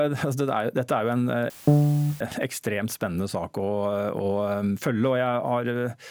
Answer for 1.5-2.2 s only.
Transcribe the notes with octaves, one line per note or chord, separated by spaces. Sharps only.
D3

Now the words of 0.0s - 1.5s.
altså, det er, dette er jo en